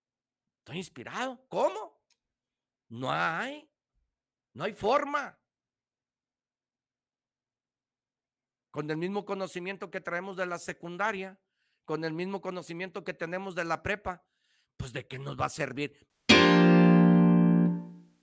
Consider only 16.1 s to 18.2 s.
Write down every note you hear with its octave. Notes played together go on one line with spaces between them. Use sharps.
F3 A#3 D4 F4 G4 C5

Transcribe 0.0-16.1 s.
Estoy inspirado. ¿Cómo? No hay. No hay forma. Con el mismo conocimiento que traemos de la secundaria, con el mismo conocimiento que tenemos de la prepa, pues de qué nos va a servir?